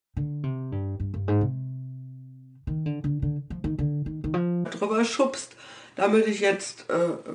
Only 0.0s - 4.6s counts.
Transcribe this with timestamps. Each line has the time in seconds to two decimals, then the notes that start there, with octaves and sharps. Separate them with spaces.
0.17 D3
0.43 C3
0.72 G2
1.00 G2
1.14 G2
1.28 G#2
1.41 C3
2.67 D#3
2.86 D3
3.04 D3
3.22 D3
3.50 F3
3.64 D#3
3.78 D3
4.06 D#3
4.24 D#3
4.34 F3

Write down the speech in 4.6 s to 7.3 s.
drüber schubst, damit ich jetzt, äh,